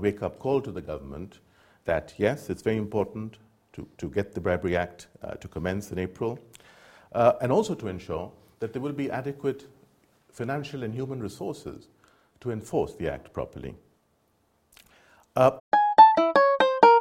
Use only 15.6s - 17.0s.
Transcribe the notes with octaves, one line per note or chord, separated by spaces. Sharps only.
G#5
A5
E4
C#5
C5
A#4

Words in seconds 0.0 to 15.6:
wake up call to the government that, yes, it's very important to, to get the Bribery Act uh, to commence in April, uh, and also to ensure that there will be adequate financial and human resources to enforce the Act properly. Uh,